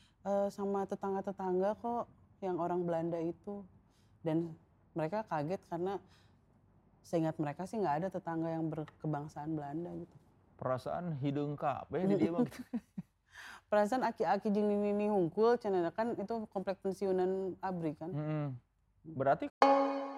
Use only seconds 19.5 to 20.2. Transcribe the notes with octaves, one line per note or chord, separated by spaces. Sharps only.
C#4